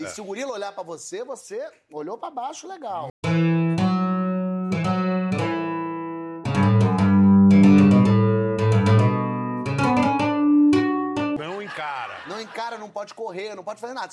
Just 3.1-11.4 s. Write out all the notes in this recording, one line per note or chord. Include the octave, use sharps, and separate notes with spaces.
E3
F#3
E3
F#3
D3
E3
C#3
G2
A2
F#2
G2
E3
D3
C#3
B2
A2
A2
G2
A2
B2
C#3
C#4
B3
D4
C#4
D4
F#4
D4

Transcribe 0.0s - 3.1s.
É. E se o gorila olhar para você, você olhou para baixo, legal.